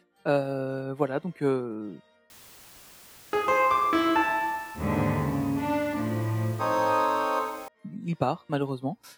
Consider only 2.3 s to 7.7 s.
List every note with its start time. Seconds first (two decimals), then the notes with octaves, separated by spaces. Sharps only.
3.33 G#4
3.48 C5
3.71 D6
3.93 E4
4.16 A5
4.77 D#2 G#2 D3
5.19 C#3
5.58 D4
5.95 A2 F3
6.59 C4 D#4 A4 C5 C#5 D#6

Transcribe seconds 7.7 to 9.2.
il part malheureusement.